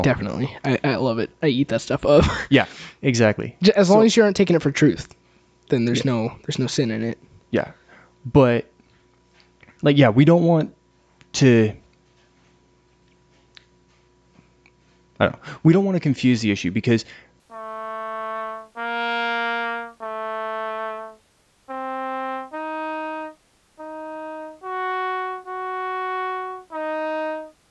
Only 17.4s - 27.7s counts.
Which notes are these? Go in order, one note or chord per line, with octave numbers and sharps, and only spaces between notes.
A3
A#3
A3
C4
D#4
D#4
F#4
F#4
D#4